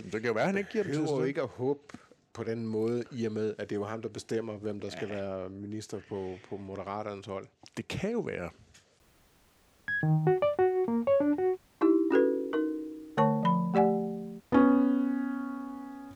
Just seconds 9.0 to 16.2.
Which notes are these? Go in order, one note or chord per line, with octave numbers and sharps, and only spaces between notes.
G#6
D#3
F#4
D5
F#4
A#3
C#5
D4
F#4
D#4 E4 G4
C#4 F#4 A4 B4
D#4 A#4
D3 A3 A#4 C#5 A5 C#6
F3 B5
A3 G4 D5 F#5 G#5
B3 C#4